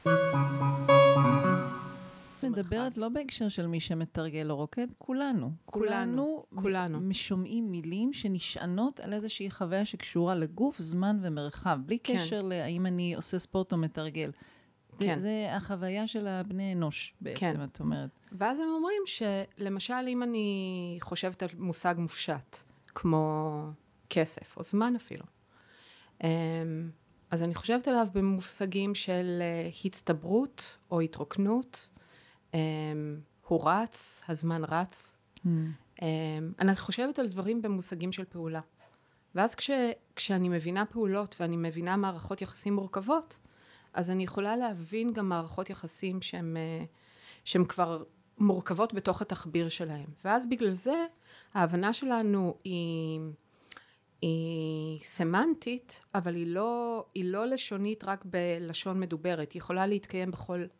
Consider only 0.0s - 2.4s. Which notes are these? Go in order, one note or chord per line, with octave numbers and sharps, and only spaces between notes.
E3 C#5
C#3
C#3
C#3 C#5
C#3
B2
C#3
F#3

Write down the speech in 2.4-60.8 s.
את מדברת לא בהקשר של מי שמתרגל או רוקד, כולנו. כולנו, כולנו. שומעים מילים שנשענות על איזושהי חוויה שקשורה לגוף, זמן ומרחב, בלי כן. קשר להאם אני עושה ספורט או מתרגל. כן. זה, זה החוויה של הבני אנוש בעצם, כן. את אומרת. ואז הם אומרים שלמשל, אם אני חושבת על מושג מופשט, כמו כסף, או זמן אפילו, אמ, אז אני חושבת עליו במושגים של אה, הצטברות או התרוקנות, אמ, הוא רץ, הזמן רץ. Mm. אני חושבת על דברים במושגים של פעולה. ואז כש, כשאני מבינה פעולות ואני מבינה מערכות יחסים מורכבות, אז אני יכולה להבין גם מערכות יחסים שהן, אה, שהן כבר מורכבות בתוך התחביר שלהם. ואז בגלל זה ההבנה שלנו היא, היא סמנטית, אבל היא לא, היא לא לשונית רק בלשון מדוברת, היא יכולה להתקיים בכל